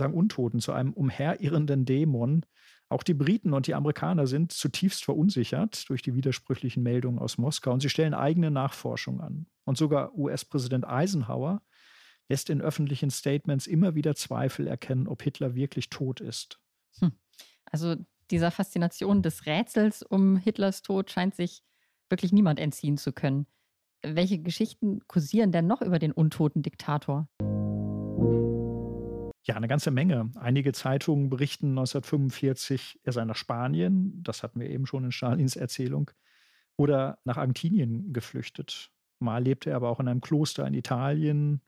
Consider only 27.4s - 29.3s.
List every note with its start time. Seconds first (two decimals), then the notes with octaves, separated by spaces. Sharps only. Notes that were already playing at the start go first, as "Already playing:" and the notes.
Already playing: G#1 G#2 D#3 C5
28.17 A#1 A#2 F3 A#3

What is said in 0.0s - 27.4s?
sagen, Untoten, zu einem umherirrenden Dämon, auch die Briten und die Amerikaner sind zutiefst verunsichert durch die widersprüchlichen Meldungen aus Moskau und sie stellen eigene Nachforschung an. Und sogar US-Präsident Eisenhower lässt in öffentlichen Statements immer wieder Zweifel erkennen, ob Hitler wirklich tot ist. Hm. Also dieser Faszination des Rätsels um Hitlers Tod scheint sich wirklich niemand entziehen zu können. Welche Geschichten kursieren denn noch über den untoten Diktator?